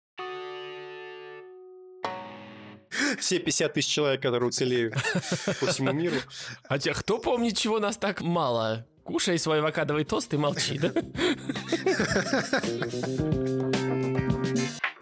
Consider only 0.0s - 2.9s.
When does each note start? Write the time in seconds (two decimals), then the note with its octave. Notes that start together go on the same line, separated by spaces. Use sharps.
0.19 F#4 A4 D5 D#6
2.05 G#2 B2 F#3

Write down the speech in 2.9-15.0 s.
Все 50 тысяч человек, которые уцелеют по всему миру. А кто помнит, чего нас так мало? Кушай свой авокадовый тост и молчи, да?